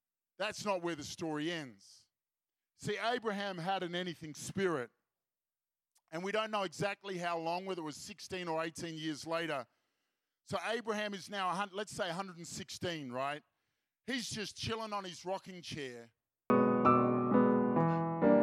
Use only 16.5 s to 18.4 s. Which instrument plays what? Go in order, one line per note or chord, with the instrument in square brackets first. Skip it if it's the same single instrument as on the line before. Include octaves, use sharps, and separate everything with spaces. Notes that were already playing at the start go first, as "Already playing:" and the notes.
Already playing: [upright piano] B2 G#3 B3 C#6 D#6
B2 D6 E6
G#3 B3
E3
G3 A#3 D4